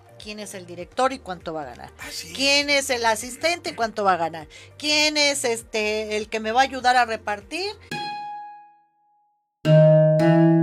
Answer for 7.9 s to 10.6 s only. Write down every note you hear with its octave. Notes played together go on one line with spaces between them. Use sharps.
G#5
D#3
E3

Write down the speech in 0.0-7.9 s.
quién es el director y cuánto va a ganar. Es. ¿Quién es el asistente y cuánto va a ganar? ¿Quién es este el que me va a ayudar a repartir?